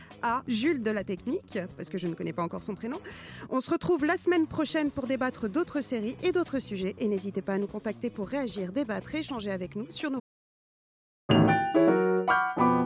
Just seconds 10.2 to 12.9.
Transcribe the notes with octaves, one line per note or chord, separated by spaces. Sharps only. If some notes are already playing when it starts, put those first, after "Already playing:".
D1 A1 E2 D#3 A3 F7
G5 F#6 A6 D7
E3 E4 G#4 C#5
F#3 F#4 A#4
F#5 B5 C#6 D6 F6 G6
F2 B2 B3 G5 B5 D6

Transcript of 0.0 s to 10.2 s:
à Jules de la Technique, parce que je ne connais pas encore son prénom. On se retrouve la semaine prochaine pour débattre d'autres séries et d'autres sujets. Et n'hésitez pas à nous contacter pour réagir, débattre et échanger avec nous sur nos